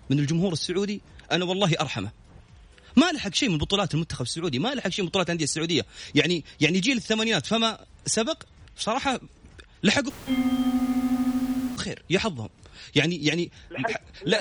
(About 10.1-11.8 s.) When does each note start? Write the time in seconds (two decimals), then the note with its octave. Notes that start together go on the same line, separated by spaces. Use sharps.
10.28 B3 C4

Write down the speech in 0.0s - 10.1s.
من الجمهور السعودي أنا والله أرحمه. ما لحق شيء من بطولات المنتخب السعودي ما لحق شيء من بطولات الأندية السعودية. يعني يعني جيل الثمانينات فما سبق بصراحه لحقوا